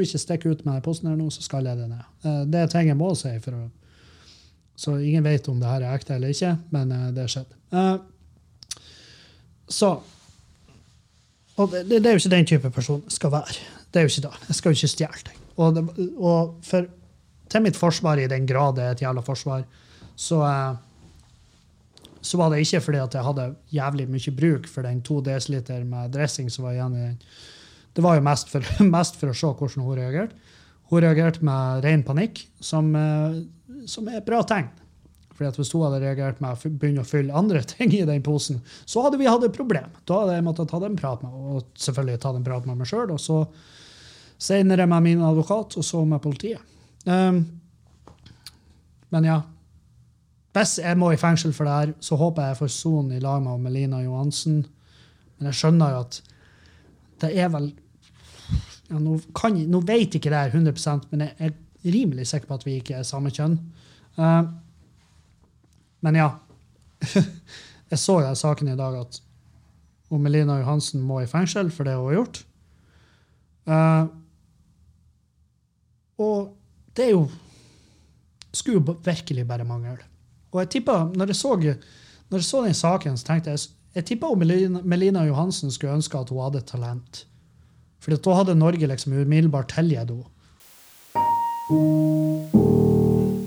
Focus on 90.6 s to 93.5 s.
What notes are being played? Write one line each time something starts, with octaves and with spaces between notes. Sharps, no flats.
A#5
D#3
D#1